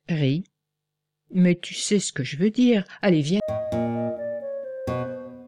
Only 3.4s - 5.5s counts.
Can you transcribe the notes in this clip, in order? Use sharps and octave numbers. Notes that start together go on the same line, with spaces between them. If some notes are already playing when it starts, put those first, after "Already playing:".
Already playing: D#5
A2
A#2
D#5
D5
C#5
C5
B2